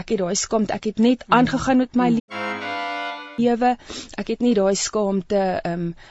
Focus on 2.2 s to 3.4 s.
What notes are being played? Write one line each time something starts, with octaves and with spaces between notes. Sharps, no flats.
G#2 C4 E4 F5 C#6
D4 B4 F5 F#5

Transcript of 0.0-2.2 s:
Ek het daai skaamte, ek het net mm. aangegaan met my mm.